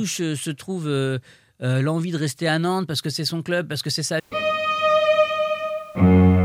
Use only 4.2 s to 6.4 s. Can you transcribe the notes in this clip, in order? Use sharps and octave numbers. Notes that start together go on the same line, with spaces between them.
D#5
F#2